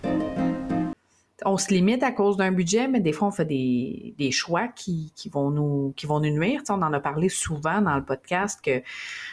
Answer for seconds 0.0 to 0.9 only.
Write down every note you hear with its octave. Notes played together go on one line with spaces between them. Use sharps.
F3 C4 D#4 D5
D#5
F3 C4 D#4
F3 C4 D#4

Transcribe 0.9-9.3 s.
on se limite à cause d'un budget, mais des fois, on fait des, des choix qui, qui, vont nous, qui vont nous nuire. on en a parlé souvent dans le podcast que